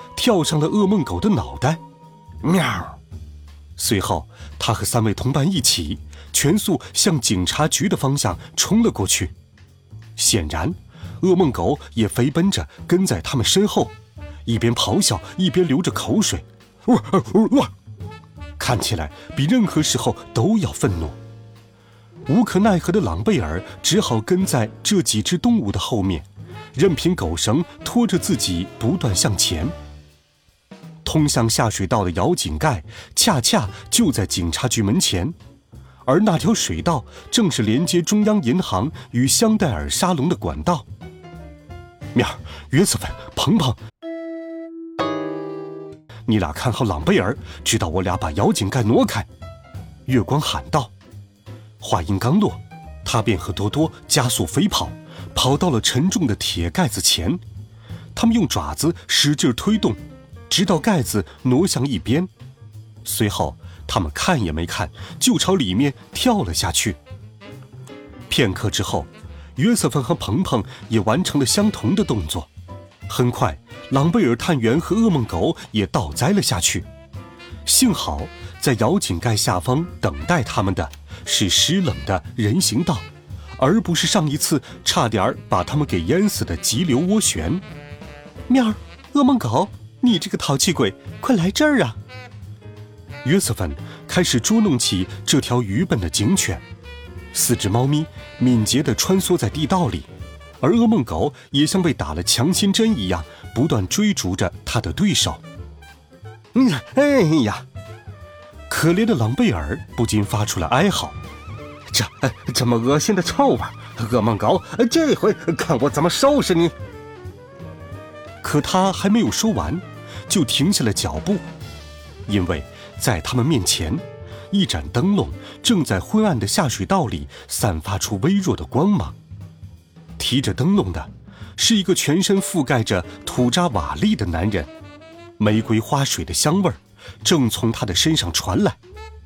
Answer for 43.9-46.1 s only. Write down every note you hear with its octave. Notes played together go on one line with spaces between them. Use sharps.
E4 E5
D#3 E3 G4 G#4 C#5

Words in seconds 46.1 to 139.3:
你俩看好朗贝尔，直到我俩把窨井盖挪开。月光喊道。话音刚落，他便和多多加速飞跑，跑到了沉重的铁盖子前。他们用爪子使劲推动，直到盖子挪向一边。随后，他们看也没看，就朝里面跳了下去。片刻之后，约瑟芬和鹏鹏也完成了相同的动作。很快。朗贝尔探员和噩梦狗也倒栽了下去，幸好在窨井盖下方等待他们的是湿冷的人行道，而不是上一次差点把他们给淹死的急流涡旋。面儿，噩梦狗，你这个淘气鬼，快来这儿啊！约瑟芬开始捉弄起这条愚笨的警犬，四只猫咪敏捷地穿梭在地道里。而噩梦狗也像被打了强心针一样，不断追逐着他的对手。嗯，哎呀！可怜的朗贝尔不禁发出了哀嚎：“这这么恶心的臭味！噩梦狗，这回看我怎么收拾你！”可他还没有说完，就停下了脚步，因为在他们面前，一盏灯笼正在昏暗的下水道里散发出微弱的光芒。提着灯笼的，是一个全身覆盖着土渣瓦砾的男人，玫瑰花水的香味儿正从他的身上传来。